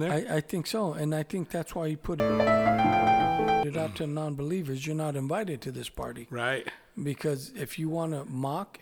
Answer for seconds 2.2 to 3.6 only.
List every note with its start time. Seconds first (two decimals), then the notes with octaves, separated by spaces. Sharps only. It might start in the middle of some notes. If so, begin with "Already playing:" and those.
Already playing: A2 D5
2.29 A3
2.40 D5
2.47 A2 E5
2.65 A2 F5
2.78 G5
2.84 F3
2.92 G5
3.02 A2
3.07 G5
3.20 E3 G5
3.39 A3
3.48 G5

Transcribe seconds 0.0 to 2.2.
there? I, I think so. And I think that's why he put